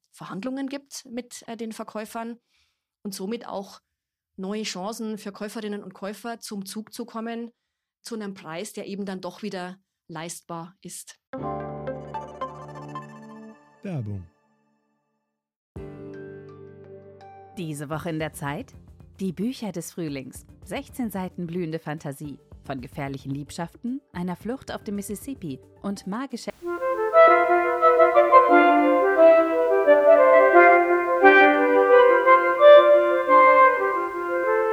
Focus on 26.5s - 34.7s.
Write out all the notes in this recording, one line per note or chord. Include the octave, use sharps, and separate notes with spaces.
F4
C5
A4
B4 E5 E6
F4
F4
B4
B4 E5 E6
F4 E5 E6
F4 D5 D6
B4 C5 C6
D4 F4 F5
D4
C5
G4
E4 E5
E4
B4
G4
D4 D5
D4
E5
C5
E5
G4
F4 C5 F5
F4
F4
C5
D4 G4 G5
D4
B4
G4
B4 C5 B5
F4
F4 C5 C6
C5
C5 D5 D6
F4
F4
C5
D4 C5 C6
D4
B4
G4
F4
F4
C5
A4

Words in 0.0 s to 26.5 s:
Verhandlungen gibt mit äh, den Verkäufern und somit auch neue Chancen für Käuferinnen und Käufer zum Zug zu kommen, zu einem Preis, der eben dann doch wieder leistbar ist. Werbung. Diese Woche in der Zeit? Die Bücher des Frühlings. 16 Seiten blühende Fantasie. Von gefährlichen Liebschaften, einer Flucht auf dem Mississippi und magische